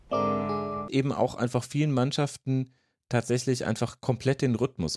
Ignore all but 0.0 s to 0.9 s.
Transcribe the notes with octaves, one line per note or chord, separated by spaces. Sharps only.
G#2 D3 C4 G#4 A#4 D5 E5 D6
G#4